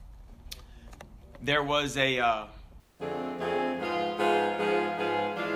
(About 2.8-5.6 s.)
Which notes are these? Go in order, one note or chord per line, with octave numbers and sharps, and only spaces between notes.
F2 D3 A3 C4 G#4
F2 D3 A3 C4 G#4
G#2 F3 B3 F4 G#4
G#2 F3 B3 F4 G#4
G#2 F3 B3 F4 G#4
G#2 F3 B3 F4 G#4
E3 G#3 D4 F4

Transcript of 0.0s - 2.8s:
there was a. Uh,